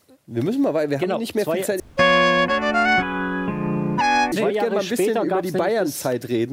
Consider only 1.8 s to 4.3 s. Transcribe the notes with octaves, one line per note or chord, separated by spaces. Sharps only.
F3 B3 F4 C#5
A3 D4 F#4 C#5
D5
F5
F#5
F#3 C#4 G#4 B4
D3 F3 G#3
B3 D4 F#4 G#5 B5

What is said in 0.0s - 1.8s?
Wir müssen mal, weil wir Genau, haben nicht mehr zwei- viel Zeit.